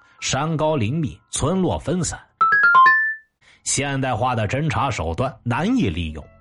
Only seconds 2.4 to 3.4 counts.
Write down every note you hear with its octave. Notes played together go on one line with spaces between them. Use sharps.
E6
G#6
F6
C6
A6